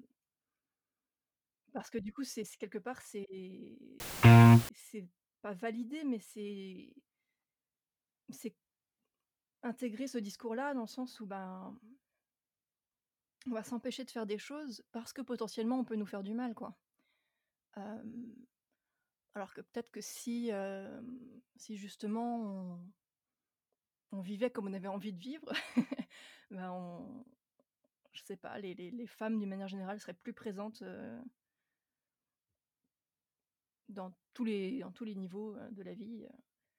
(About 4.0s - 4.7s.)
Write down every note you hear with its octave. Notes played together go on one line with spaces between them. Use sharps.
A#2